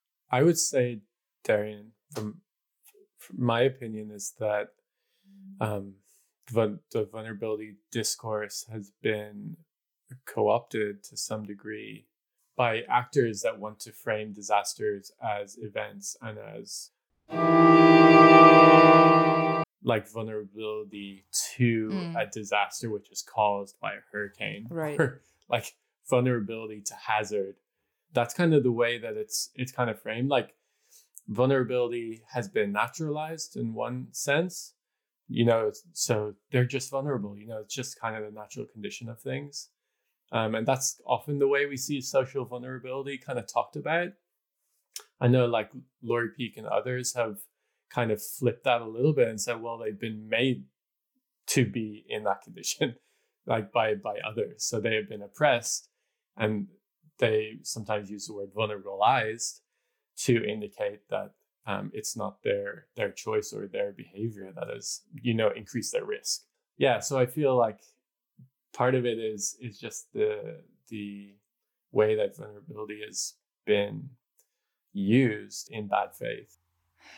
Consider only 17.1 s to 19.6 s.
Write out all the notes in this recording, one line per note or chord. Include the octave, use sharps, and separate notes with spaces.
D#3 E3 G4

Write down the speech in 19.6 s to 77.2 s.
like vulnerability to mm. a disaster which is caused by a hurricane right. or like vulnerability to hazard. That's kind of the way that it's it's kind of framed. Like vulnerability has been naturalized in one sense you know, so they're just vulnerable. You know, it's just kind of the natural condition of things. Um, and that's often the way we see social vulnerability kind of talked about. I know like Lori Peek and others have kind of flipped that a little bit and said, well, they've been made to be in that condition, like by by others. So they have been oppressed, and they sometimes use the word vulnerabilized to indicate that um, it's not their their choice or their behavior that has you know increased their risk. Yeah, so I feel like part of it is is just the the way that vulnerability has been used in bad faith.